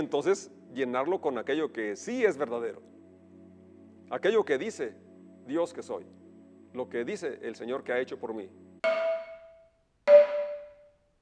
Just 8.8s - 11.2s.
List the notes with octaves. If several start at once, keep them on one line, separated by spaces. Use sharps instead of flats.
E5
D5